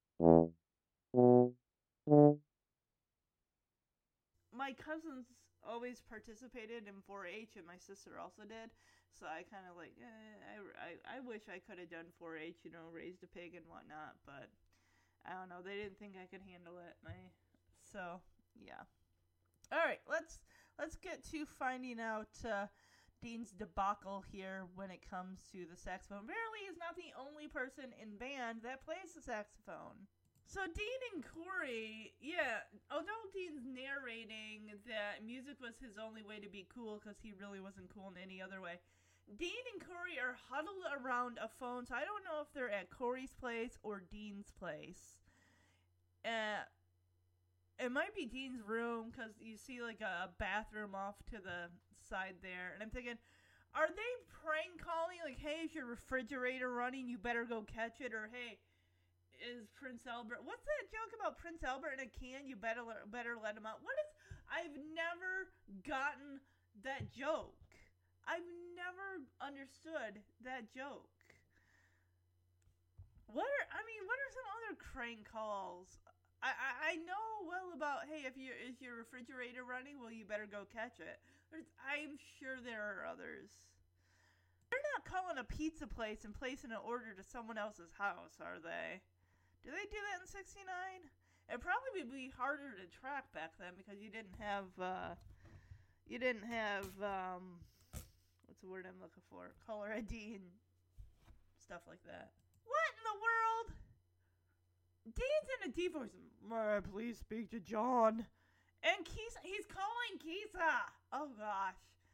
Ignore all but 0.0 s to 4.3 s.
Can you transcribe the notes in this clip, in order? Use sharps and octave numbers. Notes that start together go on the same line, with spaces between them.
E2
B2
D3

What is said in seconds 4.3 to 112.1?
my cousins always participated in 4-H, and my sister also did. So I kind of like, eh, I, I, I wish I could have done 4-H, you know, raised a pig and whatnot, but I don't know. They didn't think I could handle it. My, so yeah. All right, let's let's get to finding out uh, Dean's debacle here when it comes to the saxophone. Apparently, he's not the only person in band that plays the saxophone. So Dean and Corey, yeah, although Dean's narrating that music was his only way to be cool because he really wasn't cool in any other way, Dean and Corey are huddled around a phone. So I don't know if they're at Corey's place or Dean's place. Uh, it might be Dean's room because you see like a bathroom off to the side there, and I'm thinking, are they prank calling like, "Hey, is your refrigerator running? You better go catch it," or "Hey." Is Prince Albert. What's that joke about Prince Albert in a can? You better better let him out. What is? I've never gotten that joke. I've never understood that joke. What are I mean? What are some other crank calls? I, I, I know well about hey if you is your refrigerator running well you better go catch it. There's, I'm sure there are others. They're not calling a pizza place and placing an order to someone else's house, are they? Did they do that in '69? It'd probably be harder to track back then because you didn't have uh, you didn't have um, what's the word I'm looking for? Caller ID and stuff like that. What in the world? Dean's in a deep voice. May I please speak to John? And Keisa, he's calling Keisa. Oh gosh.